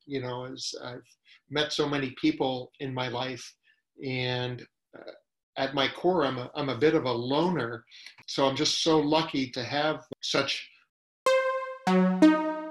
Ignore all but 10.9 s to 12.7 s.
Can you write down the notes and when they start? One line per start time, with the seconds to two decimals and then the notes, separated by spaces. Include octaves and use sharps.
11.26 C5
11.87 F#3
12.22 D#4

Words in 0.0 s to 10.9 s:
You know, as I've met so many people in my life, and uh, at my core, I'm a, I'm a bit of a loner. So I'm just so lucky to have such